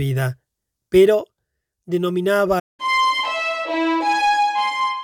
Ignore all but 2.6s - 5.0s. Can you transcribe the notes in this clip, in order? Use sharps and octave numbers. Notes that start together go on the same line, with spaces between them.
C6
E5
E4
G#5
C6